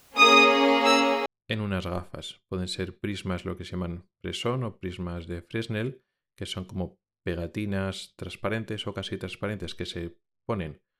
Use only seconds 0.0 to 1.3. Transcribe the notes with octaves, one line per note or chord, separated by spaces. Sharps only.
A#3 C#4 G#4 D#6
E6